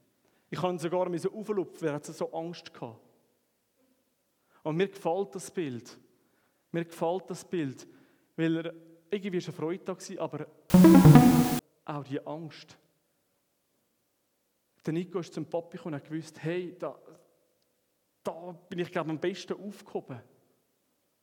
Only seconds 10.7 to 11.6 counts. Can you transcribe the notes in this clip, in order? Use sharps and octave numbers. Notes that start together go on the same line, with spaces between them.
F#3
E4
C#4
D#3
B3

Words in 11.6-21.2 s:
auch die Angst. Der Nico ist zum Papi und hat gewusst, hey, da, da bin ich glaube am besten aufgehoben.